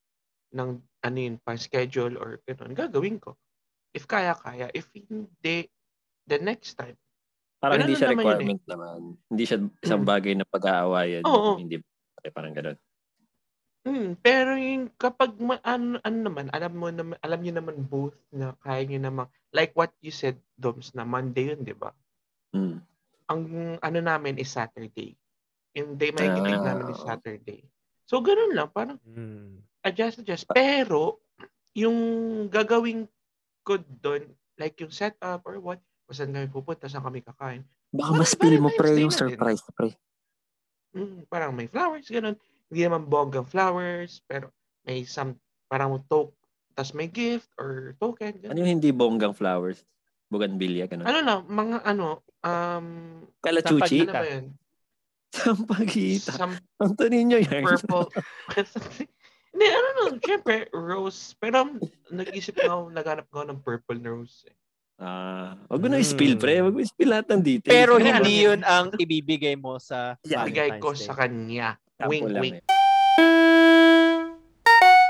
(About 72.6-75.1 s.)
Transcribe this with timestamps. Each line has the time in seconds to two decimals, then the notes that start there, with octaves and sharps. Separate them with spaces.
72.69 G5
73.18 E4
74.66 A#5
74.81 F#5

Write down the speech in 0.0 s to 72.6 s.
ng ano yun, pa schedule or gano'n, gagawin ko. If kaya, kaya. If hindi, the next time. Parang Ganun hindi siya lang naman yun eh. requirement naman. Hindi siya isang Mm. bagay na pag-aawayan. Oo. Hindi eh, parang ganun. Mm, pero yung kapag ma- ano, ano naman, alam mo naman, alam niyo naman both na kaya niyo naman, like what you said, Doms, na Monday yun, di ba? Mm. Ang ano namin is Saturday. Yung day may Ah. namin is Saturday. So, ganun lang, parang Hmm. adjust, adjust. Pero, yung gagawin ko doon, like yung setup or what, kung saan kami pupunta, saan kami kakain. Baka mas feel mo pre yung na din. surprise pre. Mm, parang may flowers, ganun. Hindi naman bonggang flowers, pero may some, parang toke, tas may gift or token. Ganun. Ano yung hindi bonggang flowers? Bougainvillea, ganun. Ano na, mga ano, um, Kalachuchi? ano ba yun? Sampagita. Some Ang ninyo yan. purple. Hindi, ano no, syempre, rose. Pero nag-isip ko, naghanap ko ng purple na rose. Eh. Ah, wag mo na Mm. spill pre. Wag mo spill lahat ng details. Pero hindi yun ang ibibigay mo sa Yeah. Bigay ko sa kanya. Sample Wink, wink.